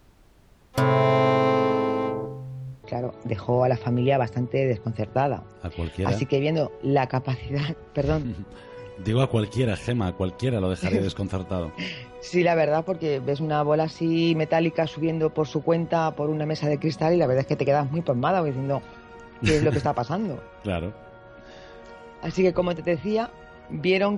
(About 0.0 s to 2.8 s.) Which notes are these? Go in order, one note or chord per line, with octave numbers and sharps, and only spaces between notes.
A2 C3 G#3 C4 D#4 A4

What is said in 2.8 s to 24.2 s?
claro, dejó a la familia bastante desconcertada. A cualquiera. Así que viendo la capacidad, perdón. Digo a cualquiera, Gema, a cualquiera lo dejaría desconcertado. sí, la verdad, porque ves una bola así metálica subiendo por su cuenta por una mesa de cristal y la verdad es que te quedas muy palmada diciendo qué es lo que está pasando. claro. Así que como te decía, vieron